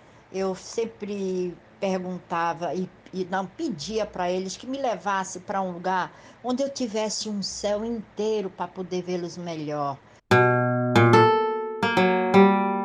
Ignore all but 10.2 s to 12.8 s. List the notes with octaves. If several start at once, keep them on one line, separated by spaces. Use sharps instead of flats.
B2
A#2
A4
A#3
F#3
G3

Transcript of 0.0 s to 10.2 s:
Eu sempre perguntava e, e não pedia para eles que me levasse para um lugar onde eu tivesse um céu inteiro para poder vê-los melhor.